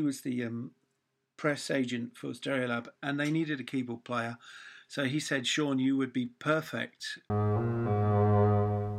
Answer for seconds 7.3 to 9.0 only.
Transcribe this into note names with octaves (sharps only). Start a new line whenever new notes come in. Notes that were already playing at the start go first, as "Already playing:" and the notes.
Already playing: G#2
A#2
G#2